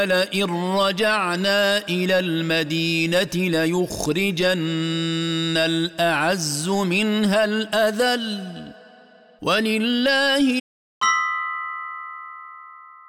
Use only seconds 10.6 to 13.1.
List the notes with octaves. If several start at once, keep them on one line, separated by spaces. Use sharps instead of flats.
C6 D#6 E6 B6 F#7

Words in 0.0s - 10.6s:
لئن رجعنا إلى المدينة ليخرجن الأعز منها الأذل. ولله